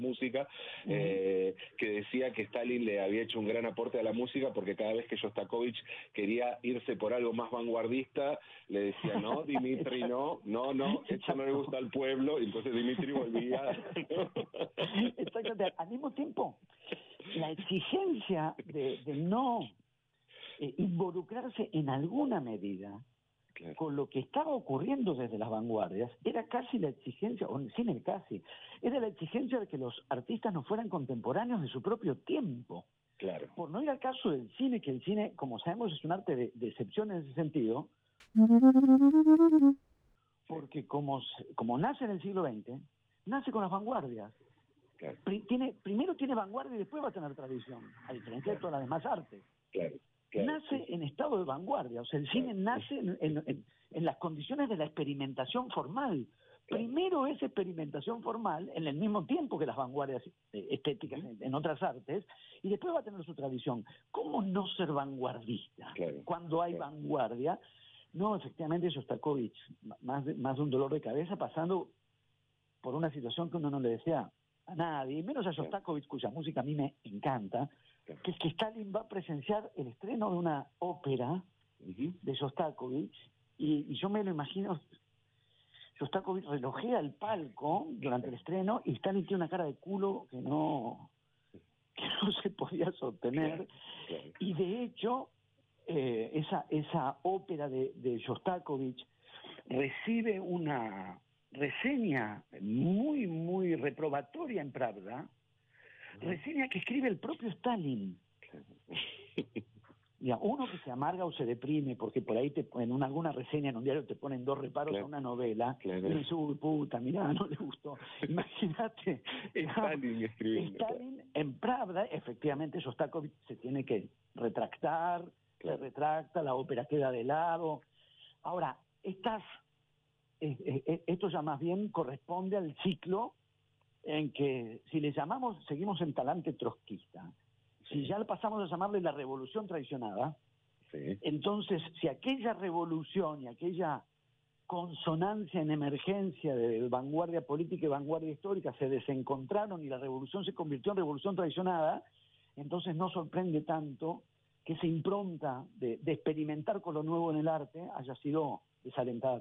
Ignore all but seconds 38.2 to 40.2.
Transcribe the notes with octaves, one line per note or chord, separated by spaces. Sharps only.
A3
A#3
C4
C4
C#4
C4
C#4
D#4
D#4
E4
D#4
C#4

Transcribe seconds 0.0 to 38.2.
música, eh, que decía que Stalin le había hecho un gran aporte a la música porque cada vez que Shostakovich quería irse por algo más vanguardista, le decía, no, Dimitri, no, no, no, esto no le gusta al pueblo, y entonces Dimitri volvía. Exactamente, al mismo tiempo, la exigencia de, no eh, involucrarse en alguna medida con lo que estaba ocurriendo desde las vanguardias, era casi la exigencia, o sin el casi, era la exigencia de que los artistas no fueran contemporáneos de su propio tiempo. Claro. Por no ir al caso del cine, que el cine, como sabemos, es un arte de, excepción en ese sentido,